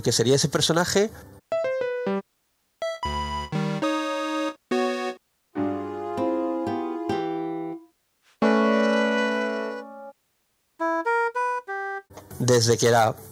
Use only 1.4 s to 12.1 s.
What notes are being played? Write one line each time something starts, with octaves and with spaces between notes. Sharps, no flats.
E5
C5
B4
G3
E5
D2 B5
D#3 G3
D#4 C#5 D#6
B3 F#4 C#5
G2 D4 F4 F#4 G#4
C4 E4 F5 B5
B3 G4
E3 G4
A3 C#4 B4 D5
E4
A#4
B4
G4